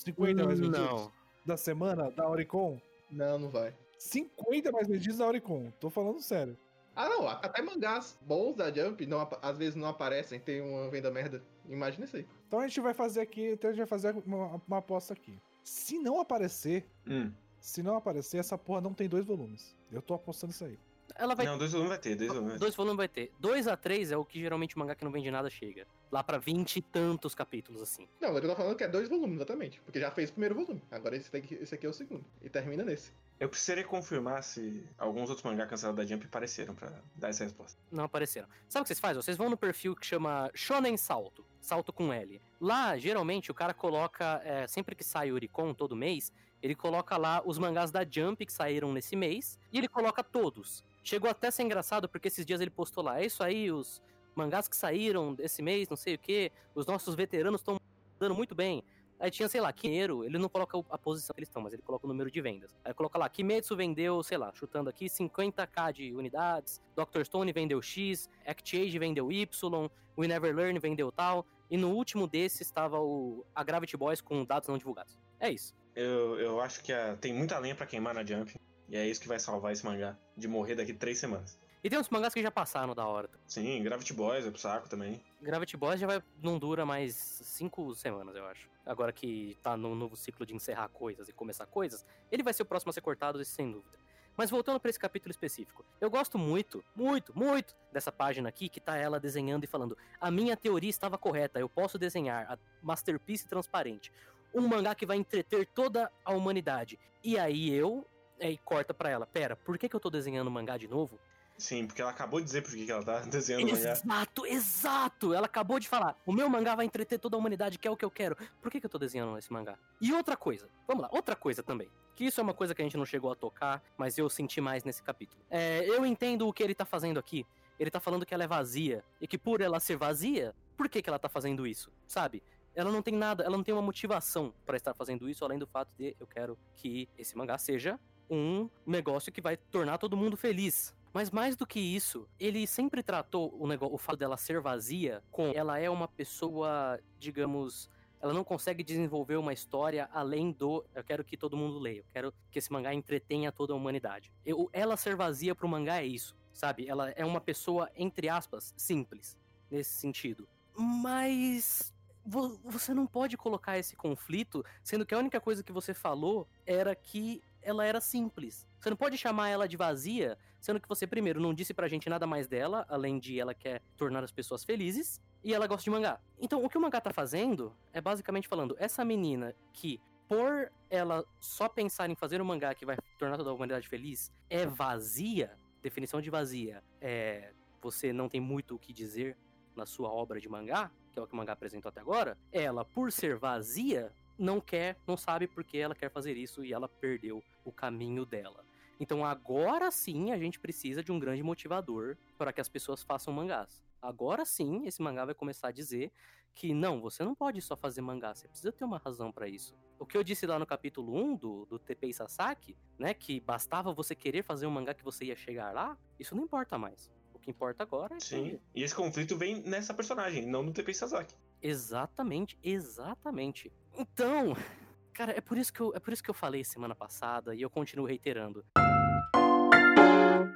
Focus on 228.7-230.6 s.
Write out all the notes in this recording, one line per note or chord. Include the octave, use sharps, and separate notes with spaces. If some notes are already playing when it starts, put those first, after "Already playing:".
G1 D2 F5 E6
B3 D4 F4 C6
F6 A6 C7
F#3 D4 F4 G#4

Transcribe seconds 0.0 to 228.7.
50 mais vendidos Não. da semana da Oricon? Não, não vai. 50 mais vendidos da Oricon. Tô falando sério. Ah, não. Até mangás bons da Jump não, às vezes não aparecem. Tem uma venda merda. Imagina isso aí. Então a gente vai fazer aqui, então a gente vai fazer uma, uma aposta aqui. Se não aparecer, hum. se não aparecer, essa porra não tem dois volumes. Eu tô apostando isso aí. Ela vai Não, dois volumes vai ter, dois volumes vai ter. Dois volumes vai ter. Dois a três é o que geralmente o mangá que não vende nada chega. Lá pra vinte e tantos capítulos, assim. Não, eu tô falando que é dois volumes, exatamente. Porque já fez o primeiro volume. Agora esse aqui, esse aqui é o segundo. E termina nesse. Eu precisaria confirmar se alguns outros mangá cancelados da Jump apareceram pra dar essa resposta. Não apareceram. Sabe o que vocês fazem? Vocês vão no perfil que chama Shonen Salto. Salto com L. Lá, geralmente, o cara coloca, é, sempre que sai o Oricon, todo mês, ele coloca lá os mangás da Jump que saíram nesse mês, e ele coloca todos. Chegou até a ser engraçado, porque esses dias ele postou lá, é isso aí, os mangás que saíram esse mês, não sei o que, os nossos veteranos estão dando muito bem. Aí tinha, sei lá, Kineiro, ele não coloca a posição que eles estão, mas ele coloca o número de vendas. Aí coloca lá, Kimetsu vendeu, sei lá, chutando aqui, 50k de unidades, Dr. Stone vendeu X, ActAge vendeu Y, We Never Learn vendeu tal, e no último desses estava o, a Gravity Boys com dados não divulgados. É isso. Eu, eu acho que a- tem muita lenha pra queimar na Jump. E é isso que vai salvar esse mangá. De morrer daqui três semanas. E tem uns mangás que já passaram da hora. Sim, Gravity Boys é pro saco também. Gravity Boys já vai, não dura mais cinco semanas, eu acho. Agora que tá no novo ciclo de encerrar coisas e começar coisas, ele vai ser o próximo a ser cortado, isso sem dúvida. Mas voltando pra esse capítulo específico, eu gosto muito, muito, muito dessa página aqui que tá ela desenhando e falando: a minha teoria estava correta, eu posso desenhar a masterpiece transparente, um mangá que vai entreter toda a humanidade. E aí eu, aí corta pra ela: pera, por que, que eu tô desenhando mangá de novo? Sim, porque ela acabou de dizer por que ela tá desenhando o mangá. Exato, exato! Ela acabou de falar. O meu mangá vai entreter toda a humanidade, que é o que eu quero. Por que, que eu tô desenhando esse mangá? E outra coisa, vamos lá, outra coisa também. Que isso é uma coisa que a gente não chegou a tocar, mas eu senti mais nesse capítulo. É, eu entendo o que ele tá fazendo aqui. Ele tá falando que ela é vazia. E que por ela ser vazia, por que, que ela tá fazendo isso? Sabe? Ela não tem nada, ela não tem uma motivação pra estar fazendo isso, além do fato de eu quero que esse mangá seja um negócio que vai tornar todo mundo feliz. Mas mais do que isso, ele sempre tratou o, negócio, o fato dela ser vazia com ela é uma pessoa, digamos, ela não consegue desenvolver uma história além do eu quero que todo mundo leia, eu quero que esse mangá entretenha toda a humanidade. Eu, ela ser vazia pro mangá é isso, sabe? Ela é uma pessoa, entre aspas, simples, nesse sentido. Mas vo- você não pode colocar esse conflito, sendo que a única coisa que você falou era que ela era simples. Você não pode chamar ela de vazia, sendo que você, primeiro, não disse pra gente nada mais dela, além de ela quer tornar as pessoas felizes, e ela gosta de mangá. Então, o que o mangá tá fazendo é basicamente falando, essa menina que, por ela só pensar em fazer um mangá que vai tornar toda a humanidade feliz, é vazia, definição de vazia, é você não tem muito o que dizer na sua obra de mangá, que é o que o mangá apresentou até agora, ela, por ser vazia, não quer, não sabe porque ela quer fazer isso e ela perdeu o caminho dela. Então agora sim a gente precisa de um grande motivador para que as pessoas façam mangás. Agora sim esse mangá vai começar a dizer que não, você não pode só fazer mangá, você precisa ter uma razão para isso. O que eu disse lá no capítulo 1 do, do TP Sasaki, né, que bastava você querer fazer um mangá que você ia chegar lá, isso não importa mais. O que importa agora é Sim. que E esse conflito vem nessa personagem, não no TP Sasaki. Exatamente, exatamente. Então, cara, é por isso que eu, é por isso que eu falei semana passada e eu continuo reiterando.